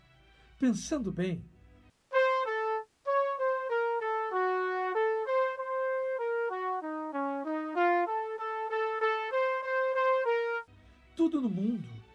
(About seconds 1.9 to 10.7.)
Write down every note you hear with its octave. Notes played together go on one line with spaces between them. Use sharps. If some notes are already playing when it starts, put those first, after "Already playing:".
C5
A4
C#5
C5
A#4
A4
F#4
A4
C5
C5
A#4
F#4
D#4
C#4
D#4
F4
A4
A4
A4
A4
C5
C5
C5
A#4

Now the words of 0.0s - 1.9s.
Pensando bem,